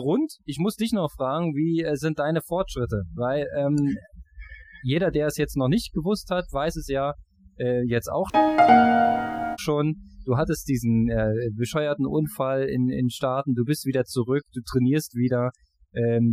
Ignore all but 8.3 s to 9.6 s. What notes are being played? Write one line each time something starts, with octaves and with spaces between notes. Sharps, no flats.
D#4 G#5
F5
A#3 F#5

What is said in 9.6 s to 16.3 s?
schon. Du hattest diesen äh, bescheuerten Unfall in, in Staaten, du bist wieder zurück, du trainierst wieder, ähm,